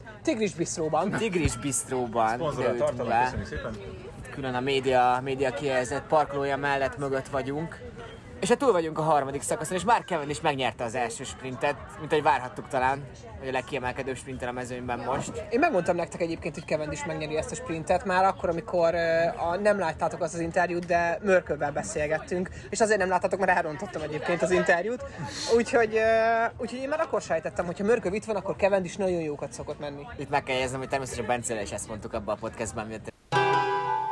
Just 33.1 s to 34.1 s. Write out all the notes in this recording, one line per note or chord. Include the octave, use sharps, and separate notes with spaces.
E3 G4 G#5 B5 G6
B4
A5